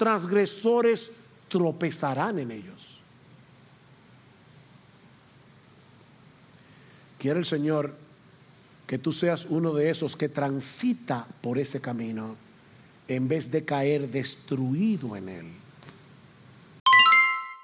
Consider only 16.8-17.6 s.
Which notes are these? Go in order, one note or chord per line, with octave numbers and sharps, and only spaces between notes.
C6
B6
F7
E6
C7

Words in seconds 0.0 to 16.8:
transgresores tropezarán en ellos. Quiere el Señor que tú seas uno de esos que transita por ese camino en vez de caer destruido en él.